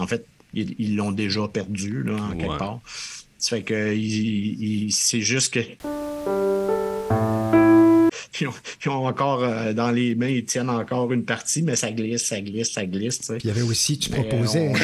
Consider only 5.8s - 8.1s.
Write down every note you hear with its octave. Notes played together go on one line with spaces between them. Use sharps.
D4
G3
A4
A2
E4